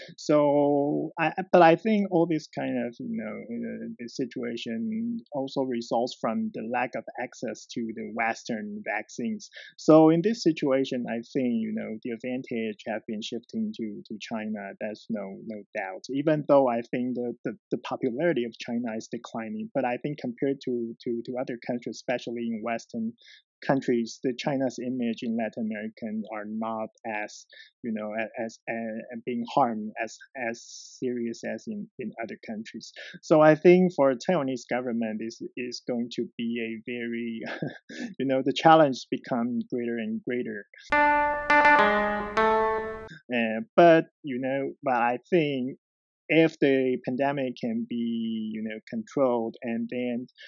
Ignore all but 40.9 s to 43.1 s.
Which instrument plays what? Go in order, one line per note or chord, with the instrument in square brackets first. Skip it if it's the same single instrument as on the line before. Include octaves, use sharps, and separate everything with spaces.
[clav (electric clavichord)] D4
D4
D4
G#3
A3